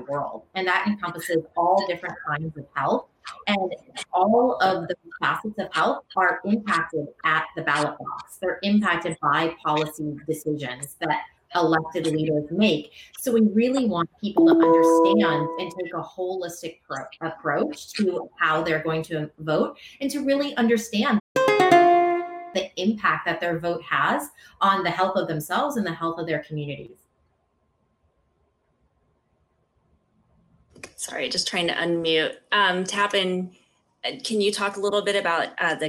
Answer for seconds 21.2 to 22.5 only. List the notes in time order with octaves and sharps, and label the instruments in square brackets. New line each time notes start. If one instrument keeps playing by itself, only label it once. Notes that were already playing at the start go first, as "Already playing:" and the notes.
[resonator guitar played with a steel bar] C5
G#4
F#4
F4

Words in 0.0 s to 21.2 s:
world, and that encompasses all different kinds of health. And all of the facets of health are impacted at the ballot box. They're impacted by policy decisions that elected leaders make. So we really want people to understand and take a holistic pro- approach to how they're going to vote and to really understand